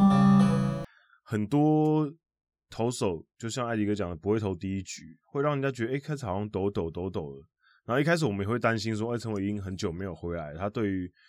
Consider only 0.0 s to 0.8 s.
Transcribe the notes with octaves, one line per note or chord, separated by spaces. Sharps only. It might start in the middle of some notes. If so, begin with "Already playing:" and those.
Already playing: G3
C#3
E3